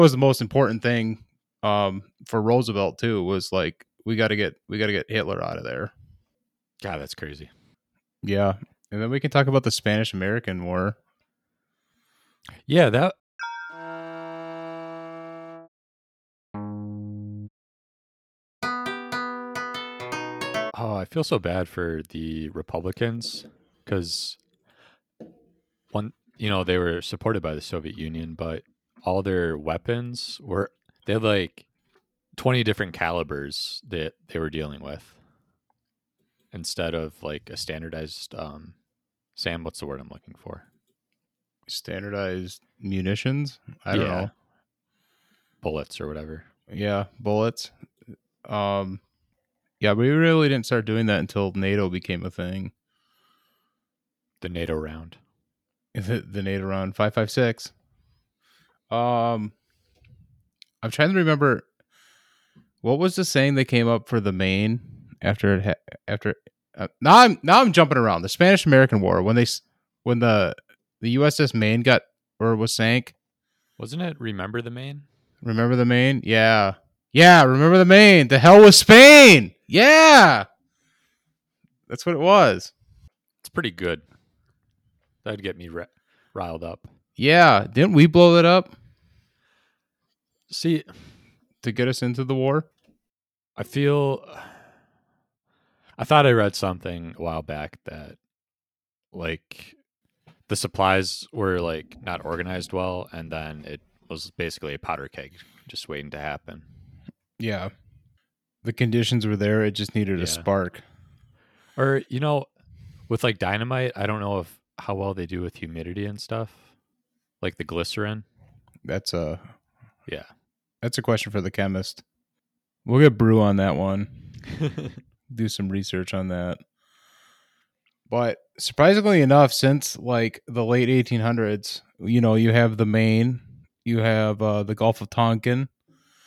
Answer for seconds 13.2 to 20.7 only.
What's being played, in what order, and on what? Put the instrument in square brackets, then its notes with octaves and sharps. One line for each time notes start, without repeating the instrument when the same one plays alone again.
[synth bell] A#5 F6 G6
[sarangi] E3
[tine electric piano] G#2
[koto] B3
G4
B3
B3
A4
B2
D#4
C#5
A3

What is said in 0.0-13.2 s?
was the most important thing um, for Roosevelt too. Was like we got to get we got to get Hitler out of there. God, that's crazy. Yeah, and then we can talk about the Spanish American War. Yeah, that.